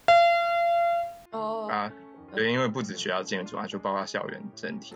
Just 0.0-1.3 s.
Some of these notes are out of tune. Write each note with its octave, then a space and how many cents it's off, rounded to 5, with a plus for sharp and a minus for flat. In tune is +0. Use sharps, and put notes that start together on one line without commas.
F5 -35